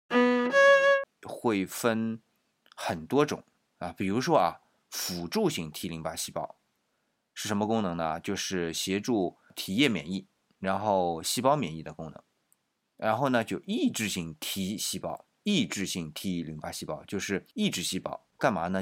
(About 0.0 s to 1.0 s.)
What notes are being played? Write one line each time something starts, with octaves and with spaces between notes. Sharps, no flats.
B3
C#5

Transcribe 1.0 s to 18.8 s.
会分很多种啊，比如说啊，辅助型 T 淋巴细胞 是什么功能呢？就是协助体液免疫，然后细胞免疫的功能。然后呢，就抑制性 T 细胞，抑制性 T 淋巴细胞就是抑制细胞，干嘛呢？